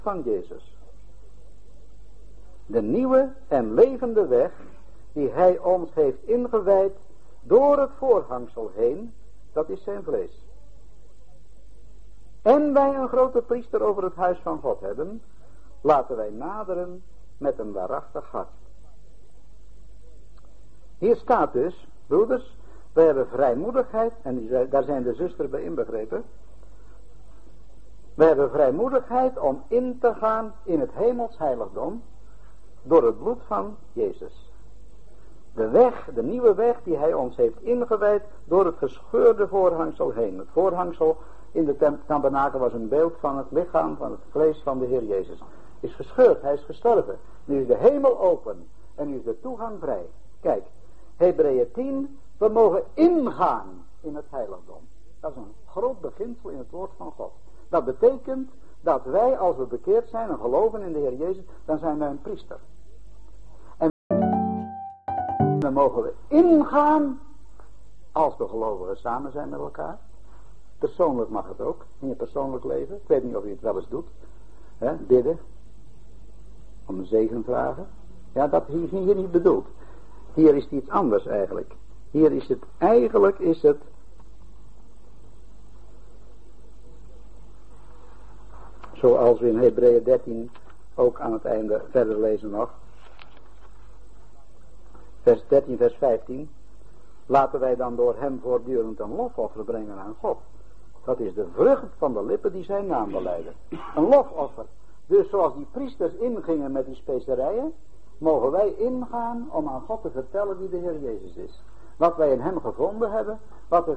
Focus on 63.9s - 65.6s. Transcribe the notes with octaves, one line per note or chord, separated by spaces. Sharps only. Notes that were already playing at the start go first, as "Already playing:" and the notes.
F#2 F#3 A3 D5
F#5
G5
G5
F#5
G5
D3 G3 F#5